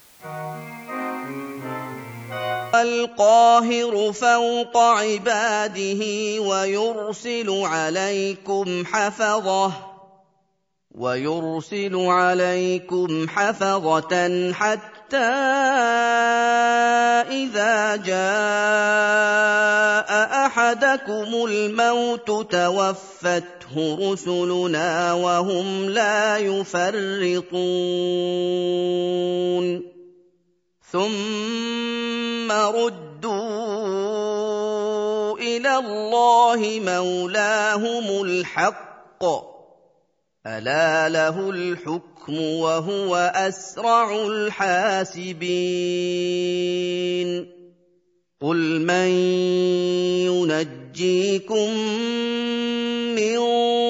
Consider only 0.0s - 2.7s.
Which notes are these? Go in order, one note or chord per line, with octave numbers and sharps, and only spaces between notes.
D#3 F#4 A#4 D#5 F#5
A#3
A3 C4 D#4 F#4 C5 D#5
C#3
C3 C4 D#4 A4
A#2
F#4 C5 D#5 F#5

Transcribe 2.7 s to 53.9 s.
القاهر فوق عباده ويرسل عليكم حفظه ويرسل عليكم حفظه حتى اذا جاء احدكم الموت توفته رسلنا وهم لا يفرطون ثم ردوا إلى الله مولاهم الحق الا له الحكم وهو اسرع الحاسبين قل من ينجيكم من